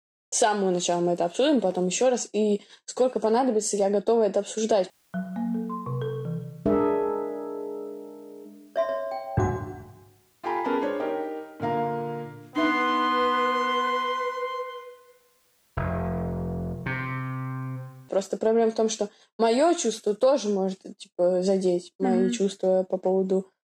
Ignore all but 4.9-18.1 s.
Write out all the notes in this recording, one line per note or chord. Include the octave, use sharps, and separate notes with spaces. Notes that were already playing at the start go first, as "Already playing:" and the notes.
F#3
A#3
A4
C6
C3
A4
E3
G#3 D4 G#4 A#4 E5
C#5 E5 C6
C#5
G5
G2 A3 D4 F#4 F#5
F4 G4 A4 G#5 A#5 B5
C#4 G#4 A#4 B4 A5 B5
G#3 D4 C5 C#5
D#4 G4 A#4 D#5
A#2 D3 A#4 F5 A#5
B3 D4 D#4 B4 E5 C6
F1
C3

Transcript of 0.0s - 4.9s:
С самого начала мы это обсудим, потом еще раз. И сколько понадобится, я готова это обсуждать.